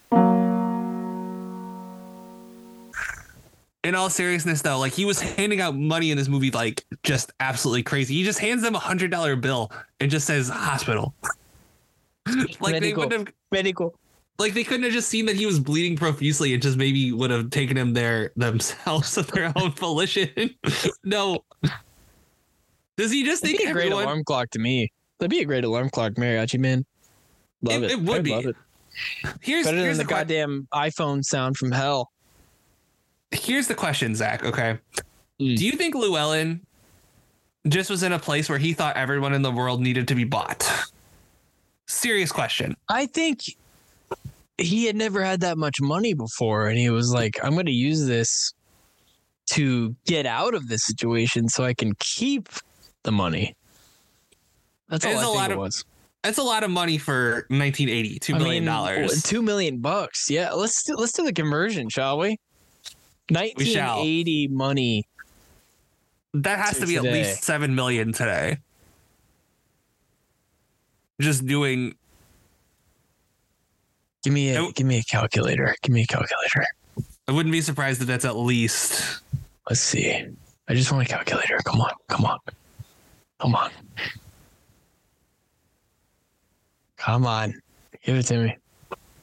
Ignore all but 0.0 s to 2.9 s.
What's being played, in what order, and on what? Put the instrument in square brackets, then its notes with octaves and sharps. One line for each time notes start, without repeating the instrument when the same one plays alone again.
[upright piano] F#3 A#3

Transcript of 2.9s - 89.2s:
in all seriousness though, like he was handing out money in this movie like just absolutely crazy. He just hands them a hundred dollar bill and just says hospital. like they Medical. wouldn't have Medical. like they couldn't have just seen that he was bleeding profusely and just maybe would have taken him there themselves of their own volition. no. Does he just It'd think be a great everyone? alarm clock to me. That'd be a great alarm clock, mariachi man. Love It- it. it would I'd be. Love it. Here's Better here's than the, the que- goddamn iPhone sound from hell. here's the question, Zach. Okay, Mm. do you think Llewellyn just was in a place where he thought everyone in the world needed to be bought? Serious question. I think he had never had that much money before, and he was like, "I'm going to use this to get out of this situation, so I can keep the money." That's all It's I a think lot it of- was. That's a lot of money for 1980, two million dollars. Two million bucks. Yeah, let's do, let's do the conversion, shall we? We shall. 1980 money. That has to to be today. at least seven million today. Just doing Give me a Nope. give me a calculator. Give me a calculator. I wouldn't be surprised if that's at least Let's see. I just want a calculator. Come on, come on, come on, come on. Give it to me.